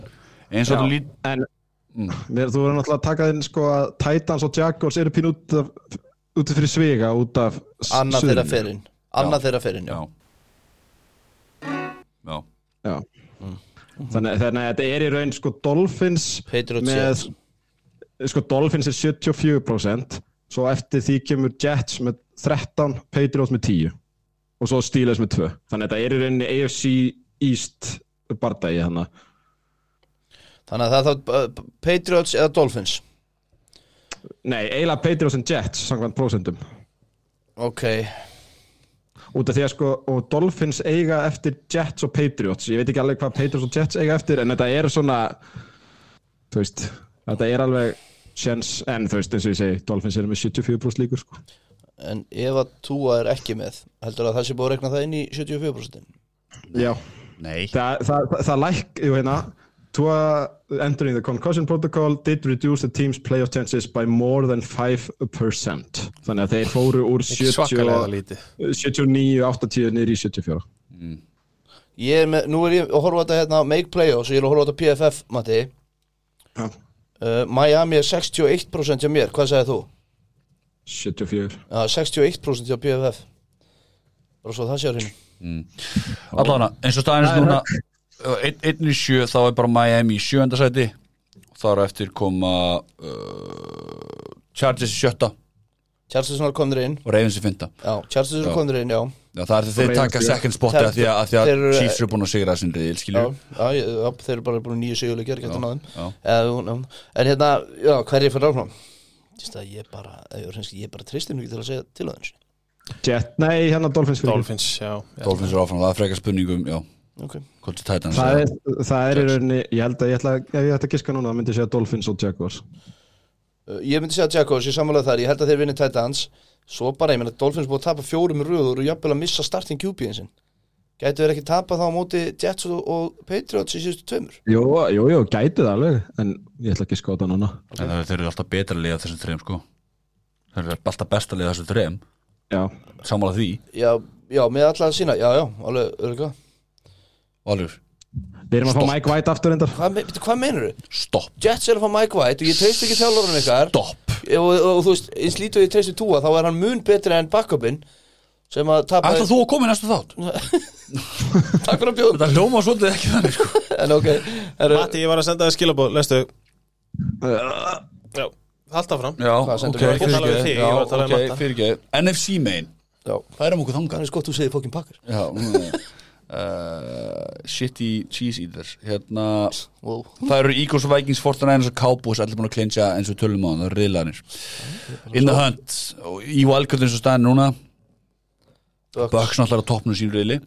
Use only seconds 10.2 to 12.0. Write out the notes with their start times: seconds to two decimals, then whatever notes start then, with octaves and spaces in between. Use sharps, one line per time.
11.62 D#3
11.65 C#4
11.67 D4
11.70 B3
11.73 F#4